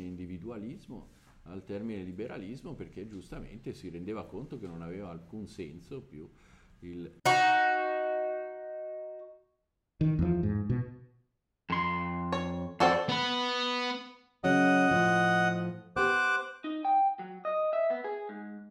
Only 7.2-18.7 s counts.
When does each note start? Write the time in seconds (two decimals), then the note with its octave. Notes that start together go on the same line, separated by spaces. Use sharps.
7.25 D#4 F#4
10.01 D#3
10.19 E2 F3
10.43 G#2
10.70 B2
11.70 F2 C6
12.32 C#5
12.80 F2 C4 F#4 A4 D5
13.09 B3 B5
14.44 C#3 F#3 C#4 D#5 F#5 D#6
14.91 A2 F3
15.96 B3 G4 C5 D6 F#6
16.64 D#4
16.85 G5
17.19 F#3
17.45 D#5
17.73 E5
17.90 B3
18.04 G#4
18.29 G#2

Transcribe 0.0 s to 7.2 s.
individualismo al termine liberalismo perché giustamente si rendeva conto che non aveva alcun senso più il